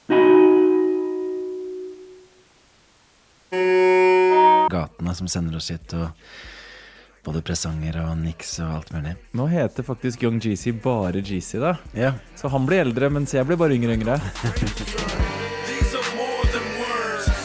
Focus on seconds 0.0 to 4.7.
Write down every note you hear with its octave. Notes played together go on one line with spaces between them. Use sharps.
D#4 F#4 D#5 G#5 B5
F#3
D#4